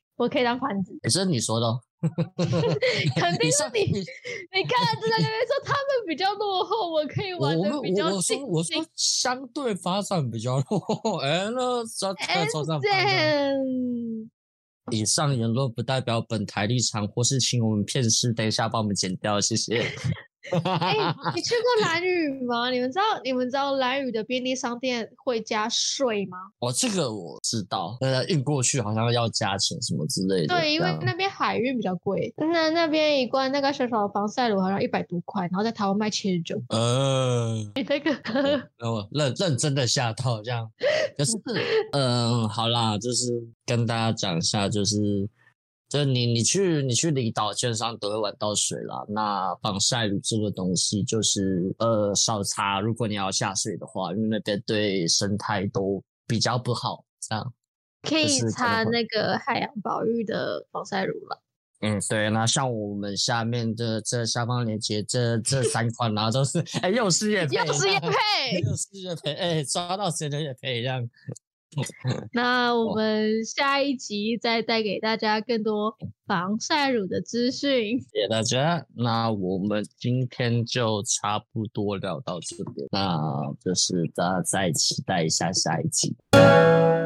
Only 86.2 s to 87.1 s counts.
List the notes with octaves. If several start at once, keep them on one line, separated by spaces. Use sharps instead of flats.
E3 C#4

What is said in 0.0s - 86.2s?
我可以当盘子。也是你说的，肯定是你。你，你看，就在那边说他们比较落后，我可以玩的比较我。我说我说相对发展比较落后。哎，那这这这以上言论不代表本台立场，或是请我们片师等一下帮我们剪掉，谢谢。哎、欸， 你去过蓝屿吗？你们知道你们知道蓝屿的便利商店会加税吗？哦，这个我知道，呃，运过去好像要加钱什么之类的。对，因为那边海运比较贵。那那边一罐那个小小的防晒乳好像一百多块，然后在台湾卖七十九。呃，你这个，我认认真的吓到这样。可是，嗯、呃，好啦，就是跟大家讲一下，就是。就你你去你去离岛，基本上都会玩到水啦。那防晒乳这个东西，就是呃少擦，如果你要下水的话，因为那边对生态都比较不好。这样可以擦那个海洋保育的防晒乳了。嗯，对。那像我们下面的这下方链接这这三款呢，都是哎又是业配，又是业配，又是业配，哎抓到谁的业配这样。那我们下一集再带给大家更多防晒乳的资讯。谢谢大家，那我们今天就差不多聊到这边，那就是大家再期待一下下一集。